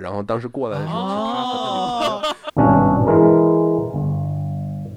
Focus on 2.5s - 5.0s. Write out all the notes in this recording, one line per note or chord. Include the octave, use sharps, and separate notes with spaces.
G#1 G2 B2 C#4 D4
E3 G#3 A#4
G1